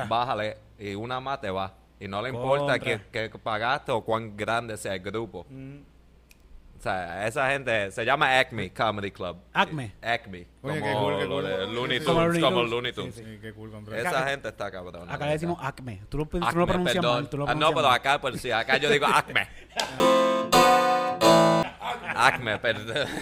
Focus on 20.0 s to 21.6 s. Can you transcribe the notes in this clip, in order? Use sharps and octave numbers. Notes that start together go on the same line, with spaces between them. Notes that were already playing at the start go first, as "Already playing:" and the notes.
Already playing: F3 A3 C4 E4 A4
D3 F3 B3 D4 A4
A2 E3 A3 D4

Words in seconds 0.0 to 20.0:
bájale y una más te va. Y no le importa que, que pagaste o cuán grande sea el grupo. O sea, esa gente se llama Acme Comedy Club. Acme. Acme. Oye, como qué cool, qué lo cool. de Looney. Tunes, Como Looney Tunes. Sí, qué cool Esa gente está cabrón. Acá le decimos Acme. Tú lo, tú lo Acme, pronuncias perdón. mal. Tú lo Ah, no, pronuncias pero mal. acá, pues sí, acá yo digo Acme.